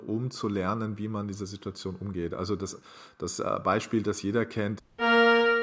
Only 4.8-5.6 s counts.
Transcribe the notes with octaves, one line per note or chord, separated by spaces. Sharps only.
A#3 A#4 F6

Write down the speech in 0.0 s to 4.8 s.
um zu lernen, wie man dieser Situation umgeht. Also das, das äh, Beispiel, das jeder kennt,